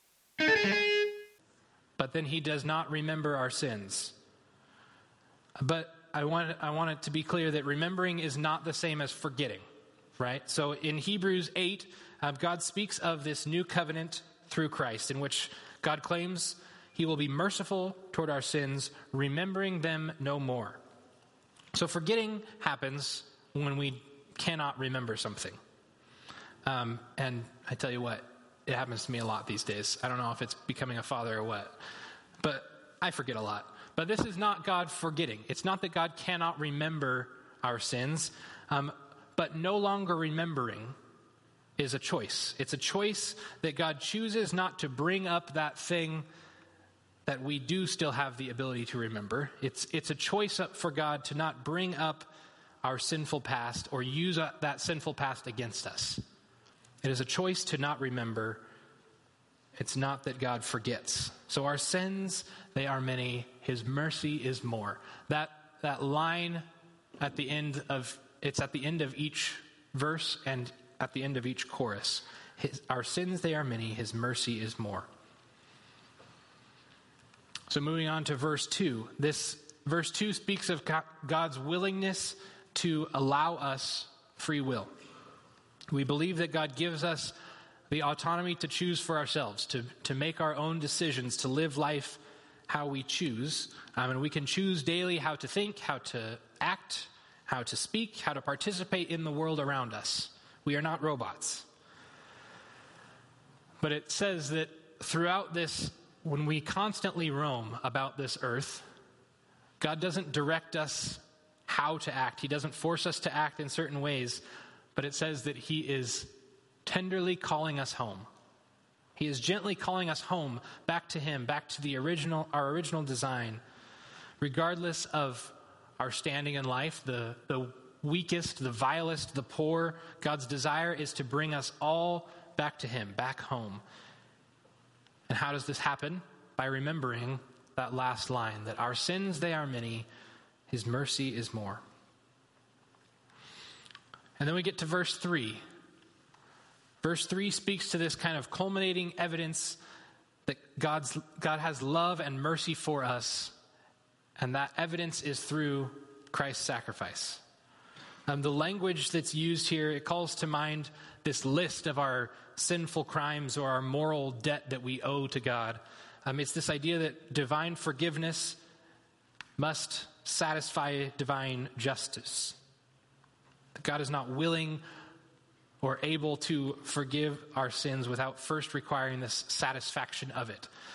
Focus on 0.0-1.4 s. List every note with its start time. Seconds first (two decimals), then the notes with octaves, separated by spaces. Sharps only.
0.40 D#4
0.48 A4
0.56 G#4
0.64 G3
0.72 G#4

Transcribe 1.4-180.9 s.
but then he does not remember our sins. But I want, I want it to be clear that remembering is not the same as forgetting, right? So in Hebrews 8, uh, God speaks of this new covenant through Christ, in which God claims he will be merciful toward our sins, remembering them no more. So forgetting happens when we cannot remember something. Um, and I tell you what, it happens to me a lot these days. I don't know if it's becoming a father or what, but I forget a lot. But this is not God forgetting. It's not that God cannot remember our sins, um, but no longer remembering is a choice. It's a choice that God chooses not to bring up that thing that we do still have the ability to remember. It's, it's a choice for God to not bring up our sinful past or use that sinful past against us. It is a choice to not remember. It's not that God forgets. So our sins, they are many. His mercy is more. That, that line at the end of, it's at the end of each verse and at the end of each chorus. His, our sins, they are many. His mercy is more. So moving on to verse 2. This verse 2 speaks of God's willingness to allow us free will. We believe that God gives us the autonomy to choose for ourselves, to, to make our own decisions, to live life how we choose. Um, and we can choose daily how to think, how to act, how to speak, how to participate in the world around us. We are not robots. But it says that throughout this, when we constantly roam about this earth, God doesn't direct us how to act. He doesn't force us to act in certain ways, but it says that He is tenderly calling us home. He is gently calling us home, back to Him, back to the original, our original design, regardless of our standing in life, the, the weakest, the vilest, the poor. God's desire is to bring us all back to Him, back home. And how does this happen? By remembering that last line that our sins, they are many, His mercy is more. And then we get to verse 3. Verse 3 speaks to this kind of culminating evidence that God's, God has love and mercy for us, and that evidence is through Christ's sacrifice. Um, the language that's used here, it calls to mind this list of our sinful crimes or our moral debt that we owe to God. Um, it's this idea that divine forgiveness must satisfy divine justice. That God is not willing or able to forgive our sins without first requiring this satisfaction of it.